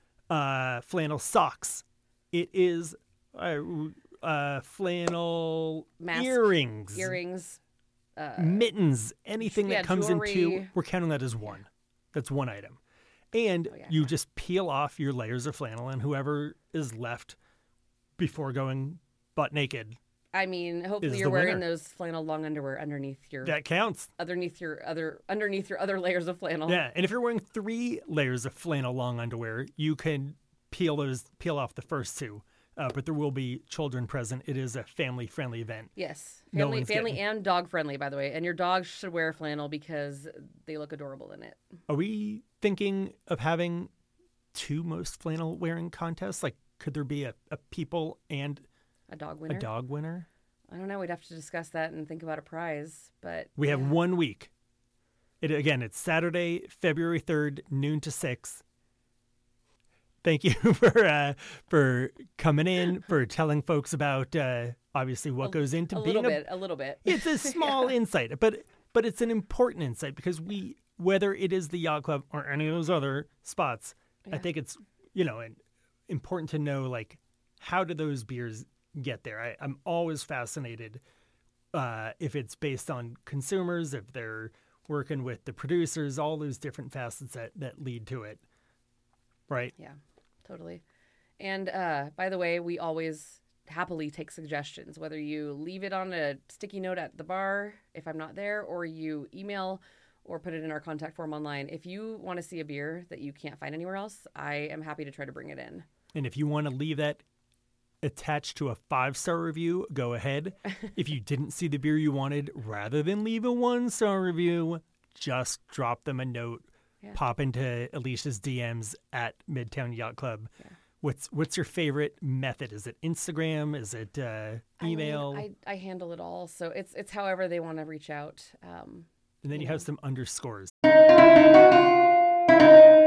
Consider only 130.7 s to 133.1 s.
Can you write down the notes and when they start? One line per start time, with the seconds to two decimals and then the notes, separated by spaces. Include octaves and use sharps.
130.84 D#4
131.09 F4
131.18 E4
131.36 D#4
131.54 F#4
131.72 F4
132.48 E4
132.60 D#4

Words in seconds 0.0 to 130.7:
uh, flannel socks, it is uh, uh, flannel Mask, earrings, Earrings. mittens, anything yeah, that comes in two, we're counting that as one. That's one item. And Oh, yeah, you just peel off your layers of flannel, and whoever is left before going butt naked, I mean, hopefully you're wearing winner. those flannel long underwear underneath your that counts. underneath your other underneath your other layers of flannel. Yeah. And if you're wearing three layers of flannel long underwear, you can peel those, peel off the first two. Uh, but there will be children present. It is a family friendly event. Yes. Family one's family getting- and dog friendly, by the way. And your dogs should wear flannel because they look adorable in it. Are we thinking of having two most flannel wearing contests? Like, could there be a, a people and A dog winner? a dog winner? I don't know. We'd have to discuss that and think about a prize. But We have one week. It again, it's Saturday, February third, noon to six. Thank you for uh, for coming in, for telling folks about uh, obviously what goes into a being little a bit, a little bit. it's a small insight, but but it's an important insight because we whether it is the yacht club or any of those other spots, I think it's you know and important to know like how do those beers get there. I, I'm always fascinated uh, if it's based on consumers, if they're working with the producers, all those different facets that that lead to it. Right. Yeah, totally. And uh, by the way, we always happily take suggestions, whether you leave it on a sticky note at the bar if I'm not there, or you email or put it in our contact form online. If you want to see a beer that you can't find anywhere else, I am happy to try to bring it in. And if you want to leave that attached to a five star review, go ahead. if you didn't see the beer you wanted, rather than leave a one star review, just drop them a note. Yeah. Pop into Alesha's DMs at Midtown Yacht Club. What's what's your favorite method? Is it Instagram? Is it uh, I mean, email? I, I handle it all, so it's it's however they want to reach out. Um, and then you have some underscores.